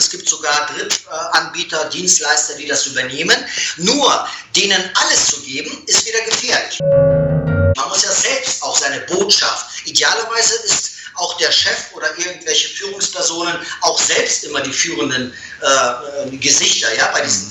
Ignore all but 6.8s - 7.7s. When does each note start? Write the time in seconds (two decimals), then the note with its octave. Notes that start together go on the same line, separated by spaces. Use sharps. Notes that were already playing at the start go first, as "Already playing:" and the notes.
Already playing: D#3 F#3
6.91 F1
7.10 D#2
7.29 D#3
7.47 F#2 A#3 A#4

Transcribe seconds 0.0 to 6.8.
Es gibt sogar Drittanbieter, Dienstleister, die das übernehmen. Nur denen alles zu geben, ist wieder gefährlich.